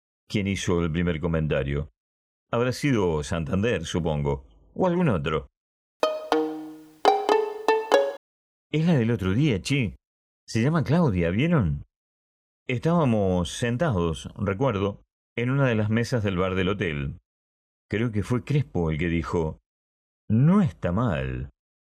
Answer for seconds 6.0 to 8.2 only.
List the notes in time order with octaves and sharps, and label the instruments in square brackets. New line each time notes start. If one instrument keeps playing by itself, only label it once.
[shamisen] D#5
D#3
G#4 G5
G#4 A4
A4
G#4 C#5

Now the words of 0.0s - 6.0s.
quién hizo el primer comentario. Habrá sido Santander, supongo, o algún otro.